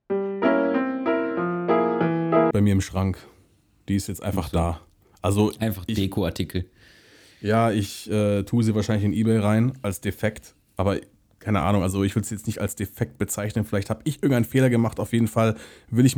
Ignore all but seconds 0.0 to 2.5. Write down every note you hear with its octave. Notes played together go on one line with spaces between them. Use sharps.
G3
A#3 C#4 E4 A#4
C4
E4 A#4
F3
A#3 E4 G#4
E3
A#3 E4 G#4 E5